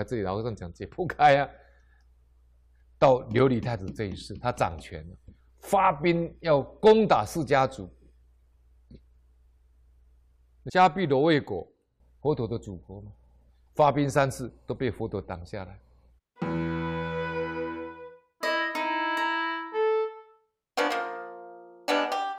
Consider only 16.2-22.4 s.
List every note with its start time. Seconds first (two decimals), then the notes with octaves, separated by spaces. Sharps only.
16.42 E2 B4
18.43 E4 D#5
18.75 D#4 E4
19.17 A#5
19.73 A4
20.77 C#3 F3 B3 D4
20.90 F3 A#3
21.88 G3 G#3 B3 D4
22.12 G4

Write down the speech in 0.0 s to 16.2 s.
这里老和尚讲解不开啊。到琉璃太子这一世，他掌权了，发兵要攻打释迦族。迦毗罗卫国，佛陀的祖国嘛，发兵三次都被佛陀挡下来。